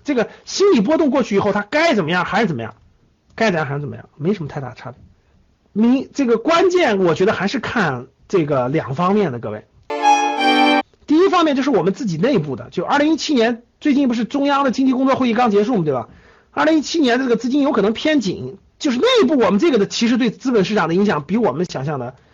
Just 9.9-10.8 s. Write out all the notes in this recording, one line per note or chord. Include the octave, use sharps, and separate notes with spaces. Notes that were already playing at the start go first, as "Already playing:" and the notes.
Already playing: D4 F4 A4
G#5
B3 D4 F#4 A4 G5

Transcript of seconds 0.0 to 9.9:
这个心理波动过去以后，它该怎么样还是怎么样，该怎样还是怎么样，没什么太大差别。你这个关键，我觉得还是看这个两方面的，各位。